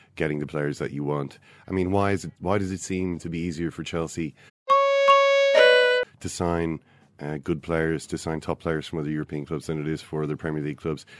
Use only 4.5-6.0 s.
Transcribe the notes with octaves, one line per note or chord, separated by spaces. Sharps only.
C#5 C#6
C#6 F7
B4 D5 D#5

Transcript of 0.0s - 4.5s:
getting the players that you want. I mean, why is it? Why does it seem to be easier for Chelsea